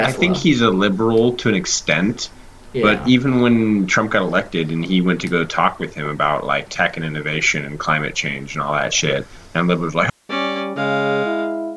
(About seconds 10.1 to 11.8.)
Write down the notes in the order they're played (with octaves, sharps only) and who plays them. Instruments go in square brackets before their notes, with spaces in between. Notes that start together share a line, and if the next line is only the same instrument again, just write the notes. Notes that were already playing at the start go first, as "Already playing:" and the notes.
[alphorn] G3 [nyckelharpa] C#4 D5
[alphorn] C#3 [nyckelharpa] G#3 F5
[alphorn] E4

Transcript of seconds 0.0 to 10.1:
I think he's a liberal to an extent. Yeah. But even when Trump got elected and he went to go talk with him about like tech and innovation and climate change and all that shit, and liberals were like,